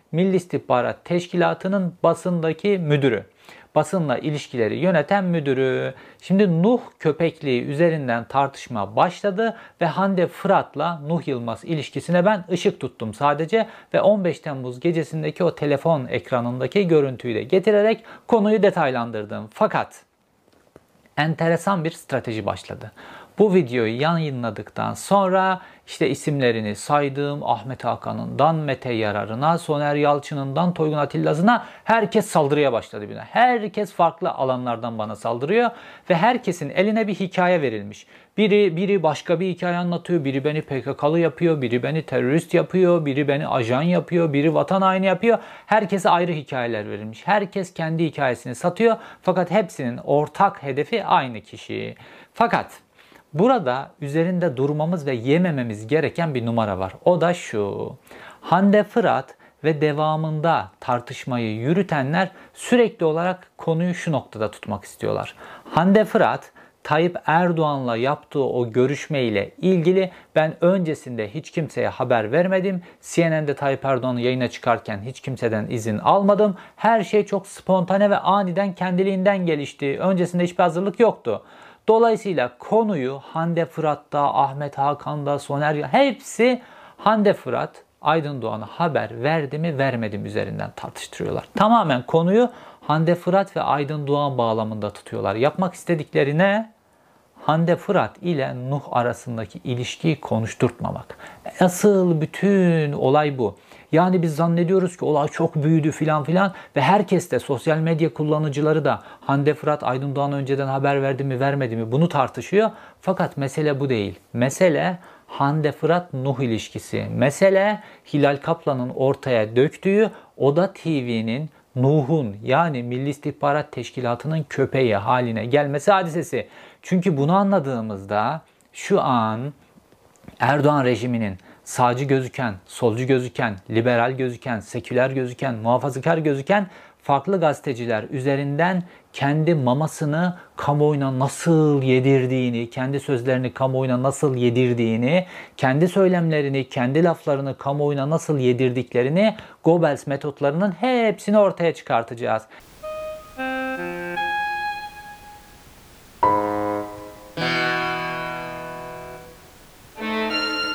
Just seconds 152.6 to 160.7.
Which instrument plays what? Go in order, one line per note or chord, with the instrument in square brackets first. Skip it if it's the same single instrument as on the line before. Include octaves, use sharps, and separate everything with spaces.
[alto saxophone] D#5
C4
F3
G#5
[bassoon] G#2 [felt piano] B5
[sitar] B2 E3
[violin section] A3 [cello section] D#4 A4 C5
[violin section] F6